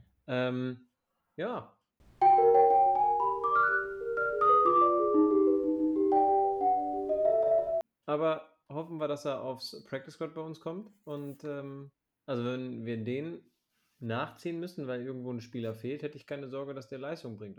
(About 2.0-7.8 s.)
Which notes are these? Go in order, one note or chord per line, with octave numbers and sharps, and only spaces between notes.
F#4 G5
A#4
C#5 G5
F#4 G5
F#4
G#5
A#4
G4 B5
A#4
D6
D5 F6
F#6
G4 F6
G4
A#4
D5 F6
G#4
D#6
B4
F4 D6
D5
G#4
D#4
G4
B4
D#4
D#4
G4
D5 G5
G4
B4
D4 F#5
D5
G4
F#4 D#5
A4 E5
D5 E5
F#4 E5